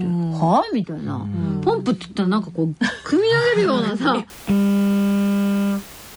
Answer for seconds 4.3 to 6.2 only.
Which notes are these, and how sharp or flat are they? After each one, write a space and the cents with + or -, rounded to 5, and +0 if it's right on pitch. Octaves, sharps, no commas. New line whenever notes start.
G3 +35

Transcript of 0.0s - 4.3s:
言って、はあみたいな、ポンプって言ったらなんかこう組み上げるようなさ。